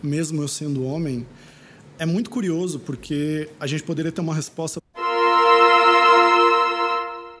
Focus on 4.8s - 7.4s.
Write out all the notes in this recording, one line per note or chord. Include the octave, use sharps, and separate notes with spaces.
F4 A#4 C6 E6